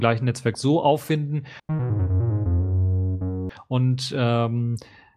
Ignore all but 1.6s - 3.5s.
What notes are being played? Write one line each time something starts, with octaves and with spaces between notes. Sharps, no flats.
D#3
B2
G#2
F#2
F#2
A#2
G#2
F2
F#2
F#2